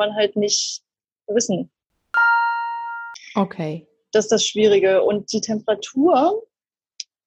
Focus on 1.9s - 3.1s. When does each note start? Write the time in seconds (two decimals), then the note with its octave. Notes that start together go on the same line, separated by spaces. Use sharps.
2.14 A#5 F6